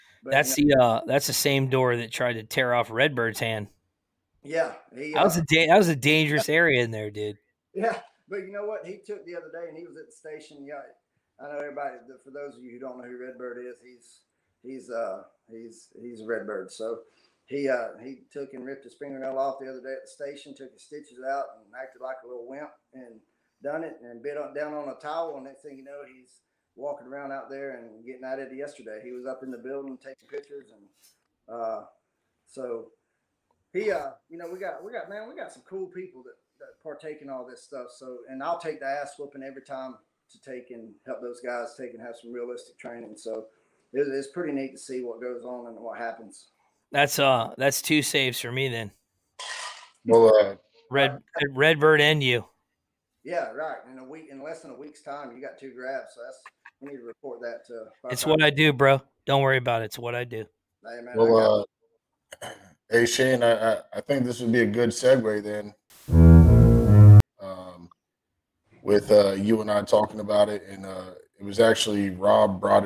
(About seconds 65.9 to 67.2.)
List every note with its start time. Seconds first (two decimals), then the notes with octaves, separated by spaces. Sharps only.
66.11 E2
66.44 A#1
66.85 G#2